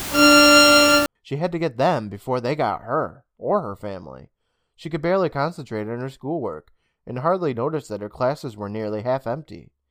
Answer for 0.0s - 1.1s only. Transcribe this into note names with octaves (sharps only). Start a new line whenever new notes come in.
D4 F6